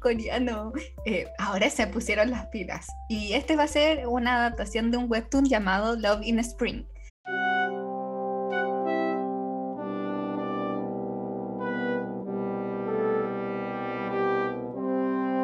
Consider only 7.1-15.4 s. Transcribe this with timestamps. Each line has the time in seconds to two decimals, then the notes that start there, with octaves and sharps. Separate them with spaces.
7.27 C3 G3 C4 F#4 F#5
8.51 F#4 F#5
8.81 E4 E5
9.74 C2 B2 G3 D4
10.36 D4 D5
11.60 B3 B4
12.23 C2 B2 G3
12.84 A3 A4
14.09 G3 G4
14.71 C3 G3 C4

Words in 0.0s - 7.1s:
coreano. Eh, ahora se pusieron las pilas. Y este va a ser una adaptación de un webtoon llamado Love in Spring.